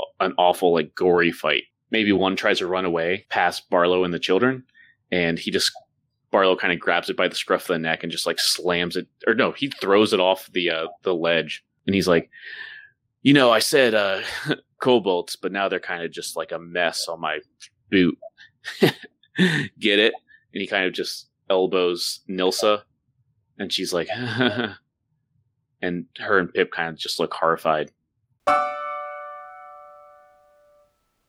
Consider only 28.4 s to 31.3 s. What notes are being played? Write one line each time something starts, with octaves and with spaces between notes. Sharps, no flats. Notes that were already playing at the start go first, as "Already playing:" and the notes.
D5 F#5 D6 E6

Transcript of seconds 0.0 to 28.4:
an awful, like gory fight. Maybe one tries to run away past Barlow and the children, and he just Barlow kind of grabs it by the scruff of the neck and just like slams it, or no, he throws it off the uh, the ledge, and he's like, you know, I said uh, kobolds, but now they're kind of just like a mess on my boot. Get it? And he kind of just elbows Nilsa, and she's like, and her and Pip kind of just look horrified.